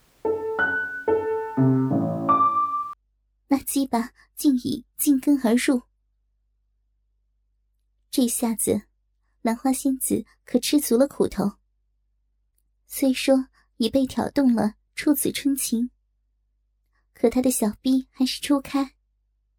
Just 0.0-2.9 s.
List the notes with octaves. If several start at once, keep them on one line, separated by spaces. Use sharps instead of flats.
A4
F#6
A4
C3
A1
D6